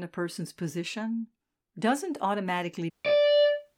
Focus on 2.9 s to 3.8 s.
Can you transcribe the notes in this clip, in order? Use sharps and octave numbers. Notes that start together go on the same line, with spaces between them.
D5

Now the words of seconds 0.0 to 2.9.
a person's position doesn't automatically